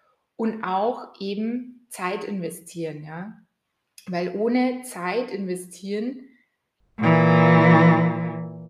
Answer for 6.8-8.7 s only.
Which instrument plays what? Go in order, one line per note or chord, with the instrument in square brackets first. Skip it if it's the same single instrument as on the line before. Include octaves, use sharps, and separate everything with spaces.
[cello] A#2 E3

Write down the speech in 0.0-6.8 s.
und auch eben Zeit investieren, ja. Weil ohne Zeit investieren